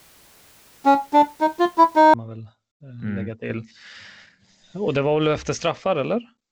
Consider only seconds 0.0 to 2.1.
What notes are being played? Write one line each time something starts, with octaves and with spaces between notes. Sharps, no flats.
C#4
D4
D#4
F4
E4
D#4